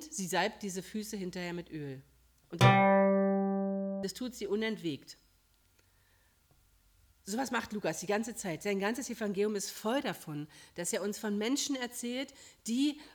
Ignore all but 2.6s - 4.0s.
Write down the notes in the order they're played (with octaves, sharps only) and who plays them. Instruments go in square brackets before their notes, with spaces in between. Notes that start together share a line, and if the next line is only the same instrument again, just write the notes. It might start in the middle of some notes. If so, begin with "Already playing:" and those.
[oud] G3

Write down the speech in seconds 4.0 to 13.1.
das tut sie unentwegt. So was macht Lukas die ganze Zeit. Sein ganzes Evangelium ist voll davon, dass er uns von Menschen erzählt, die